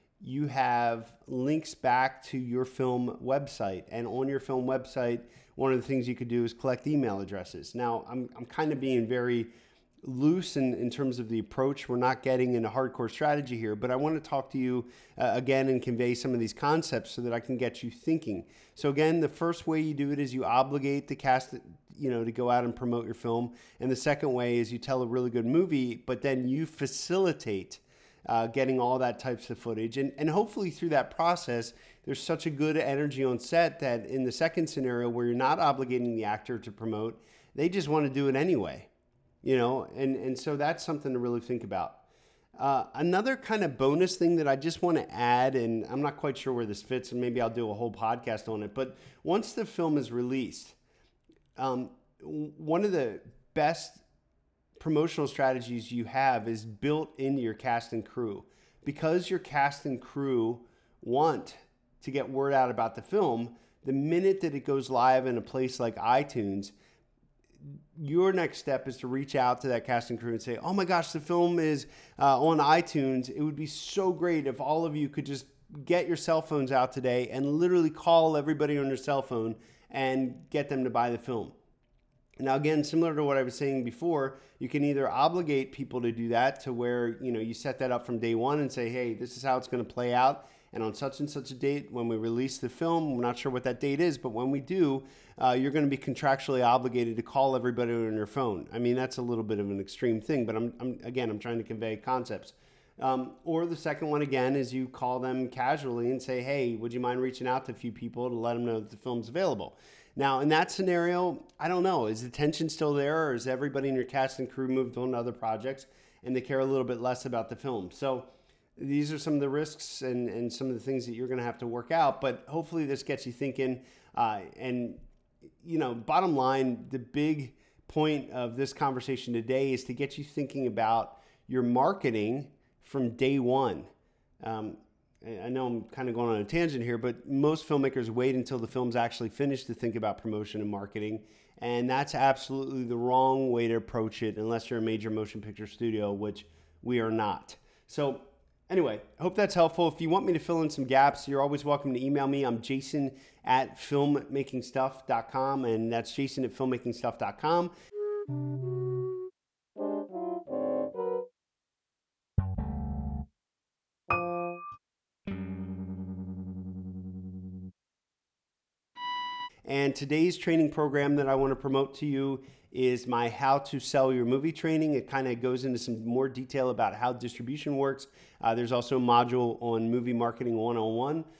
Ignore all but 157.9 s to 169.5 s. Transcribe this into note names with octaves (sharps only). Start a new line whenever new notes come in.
G#4
C3 D4
F#4
G#3 D4 G4 C5
F#3 E4 F4
D2 G#2 C4 C#5 D5
F#3 A#4 B4
F#2
E1 C#2 G3 A3
F3 D6 D#7
F#2 G3
B5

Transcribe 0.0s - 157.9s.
you have links back to your film website. And on your film website, one of the things you could do is collect email addresses. Now, I'm, I'm kind of being very loose in, in terms of the approach. We're not getting into hardcore strategy here, but I want to talk to you uh, again and convey some of these concepts so that I can get you thinking. So again, the first way you do it is you obligate the cast, you know, to go out and promote your film. And the second way is you tell a really good movie, but then you facilitate uh, getting all that types of footage. And, and hopefully through that process, there's such a good energy on set that in the second scenario where you're not obligating the actor to promote, they just want to do it anyway. You know, and, and so that's something to really think about. Uh, another kind of bonus thing that I just want to add, and I'm not quite sure where this fits, and maybe I'll do a whole podcast on it, but once the film is released, um, one of the best promotional strategies you have is built into your cast and crew. because your cast and crew want to get word out about the film, the minute that it goes live in a place like iTunes, your next step is to reach out to that casting crew and say, "Oh my gosh, the film is uh, on iTunes. It would be so great if all of you could just get your cell phones out today and literally call everybody on your cell phone and get them to buy the film." Now, again, similar to what I was saying before, you can either obligate people to do that to where you know you set that up from day one and say, "Hey, this is how it's going to play out." And on such and such a date, when we release the film, we're not sure what that date is, but when we do, uh, you're going to be contractually obligated to call everybody on your phone. I mean, that's a little bit of an extreme thing, but I'm, I'm again, I'm trying to convey concepts. Um, or the second one again is you call them casually and say, "Hey, would you mind reaching out to a few people to let them know that the film's available?" Now, in that scenario, I don't know. Is the tension still there, or is everybody in your cast and crew moved on to other projects and they care a little bit less about the film? So these are some of the risks and, and some of the things that you're going to have to work out. But hopefully, this gets you thinking. Uh, and, you know, bottom line, the big point of this conversation today is to get you thinking about your marketing from day one. Um, I know I'm kind of going on a tangent here, but most filmmakers wait until the film's actually finished to think about promotion and marketing. And that's absolutely the wrong way to approach it unless you're a major motion picture studio, which we are not. So, Anyway, I hope that's helpful. If you want me to fill in some gaps, you're always welcome to email me. I'm jason at filmmakingstuff.com, and that's jason at filmmakingstuff.com.